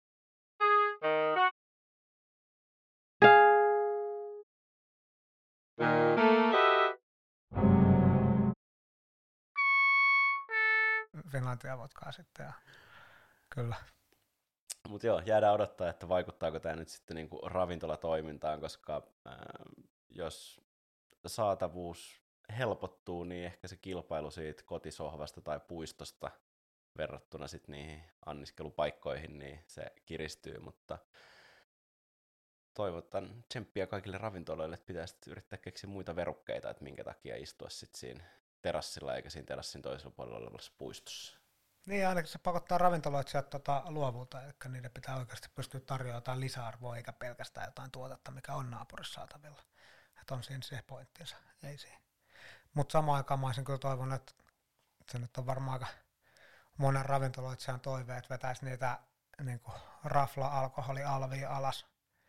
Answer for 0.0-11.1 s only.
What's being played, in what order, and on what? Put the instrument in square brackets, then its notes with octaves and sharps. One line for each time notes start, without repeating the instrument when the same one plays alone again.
[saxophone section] G#4
D#3
F#4
[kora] G#4 F5
[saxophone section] A#2 D#3
A3 A#3
F#4 G4 A4 B4 D#5 E5
[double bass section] F#1 G2 C3 F#3 G#3
[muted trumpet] C#6
A4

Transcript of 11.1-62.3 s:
Finlandia vodkaa sitten. Ja, kyllä. Mutta joo, jäädään odottaa, että vaikuttaako tämä nyt sitten niinku ravintolatoimintaan, koska ää, jos saatavuus helpottuu, niin ehkä se kilpailu siitä kotisohvasta tai puistosta verrattuna sitten niihin anniskelupaikkoihin, niin se kiristyy, mutta toivotan tsemppiä kaikille ravintoloille, että pitää sitten yrittää keksiä muita verukkeita, että minkä takia istua sitten siinä terassilla eikä siinä terassin toisella puolella olevassa puistossa. Niin ainakin se pakottaa ravintoloitsijat tota, luovuutta, eli niiden pitää oikeasti pystyä tarjoamaan jotain lisäarvoa, eikä pelkästään jotain tuotetta, mikä on naapurissa saatavilla. Että on siinä se pointtinsa, ei siinä. Mutta samaan aikaan mä olisin kyllä toivonut, että se nyt on varmaan aika monen ravintoloitsijan toive, että vetäisi niitä niin kuin rafla-alkoholialvia alas,